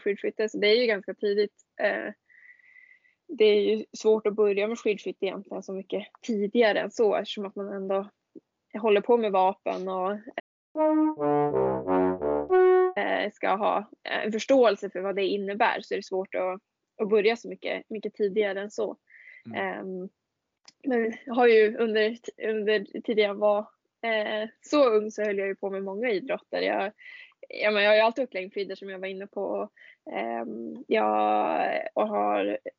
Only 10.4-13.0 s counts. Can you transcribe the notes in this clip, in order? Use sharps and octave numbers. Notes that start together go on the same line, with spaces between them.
D#4
D3
C2
F#2
D2
F#4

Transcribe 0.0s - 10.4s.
skidskytte. Så det är ju ganska tidigt. Eh, det är ju svårt att börja med skidskytte egentligen så mycket tidigare än så eftersom att man ändå håller på med vapen och